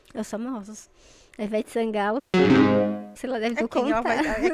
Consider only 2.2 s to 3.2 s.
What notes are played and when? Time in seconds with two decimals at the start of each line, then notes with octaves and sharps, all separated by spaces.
2.34 F#3
2.39 C#3
2.45 G#2
2.50 C3
2.55 G#2